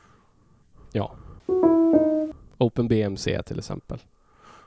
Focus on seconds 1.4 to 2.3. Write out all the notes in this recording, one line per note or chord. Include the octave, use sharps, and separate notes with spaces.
F#4
E4
D#4